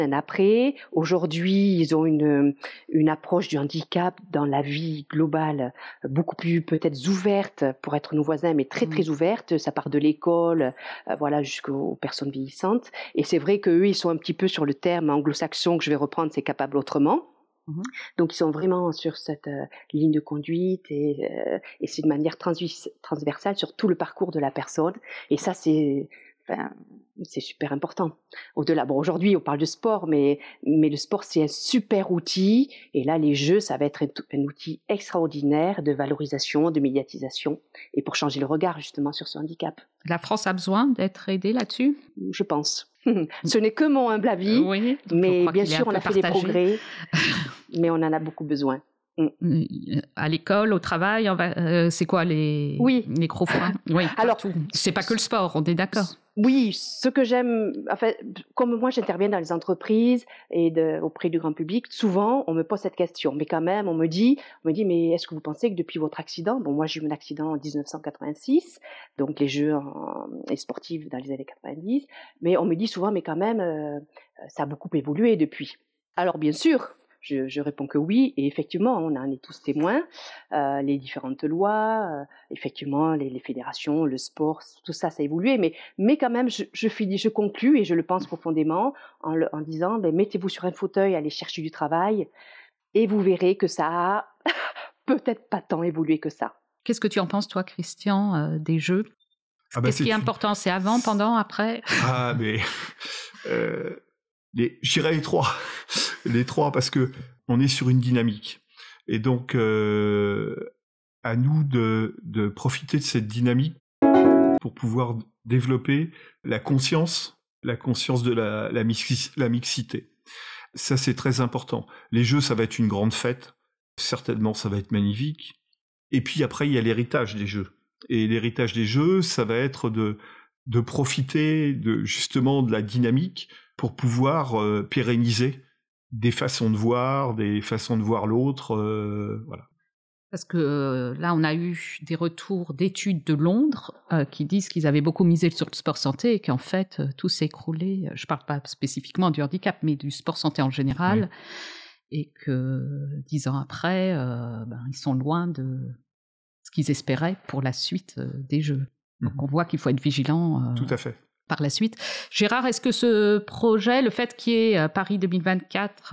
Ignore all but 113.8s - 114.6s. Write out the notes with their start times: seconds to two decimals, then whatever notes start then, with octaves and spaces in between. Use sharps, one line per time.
114.02 C#4 E4
114.14 F#4
114.25 C#4 E4